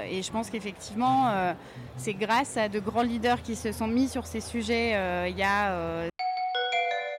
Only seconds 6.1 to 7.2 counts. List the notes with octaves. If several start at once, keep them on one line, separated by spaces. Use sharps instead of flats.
F#5
F#5
B4
F5 D7
D5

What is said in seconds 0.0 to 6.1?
et je pense qu'effectivement euh, c'est grâce à de grands leaders qui se sont mis sur ces sujets euh, il y a